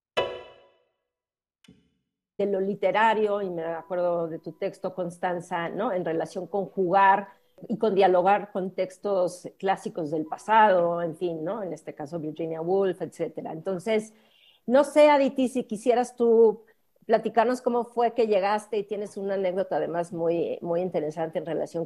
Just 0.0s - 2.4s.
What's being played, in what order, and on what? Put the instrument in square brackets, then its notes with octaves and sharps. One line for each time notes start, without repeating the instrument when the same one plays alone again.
[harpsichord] F#4 B4 C#5 E5